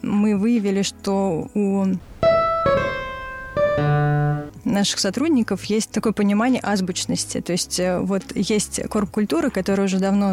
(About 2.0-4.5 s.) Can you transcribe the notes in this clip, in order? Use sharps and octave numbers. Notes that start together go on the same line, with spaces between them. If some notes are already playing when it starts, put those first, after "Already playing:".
E5
C#5
C5
D5
D3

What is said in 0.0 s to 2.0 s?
Мы выявили, что у